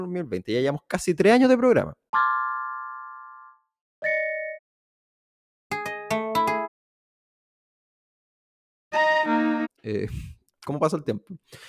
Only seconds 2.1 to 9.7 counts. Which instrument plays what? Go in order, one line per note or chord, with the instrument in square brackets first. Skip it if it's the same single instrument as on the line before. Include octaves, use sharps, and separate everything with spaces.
[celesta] A5 C6 D6 F6 G#6 A6
D5 D#5 A6 A#6 C#7
[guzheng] G#4
D#5
A3
E4
G#4
[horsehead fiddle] D#5 A#5
A#3 D#4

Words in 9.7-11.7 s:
Eh, ¿Cómo pasa el tiempo?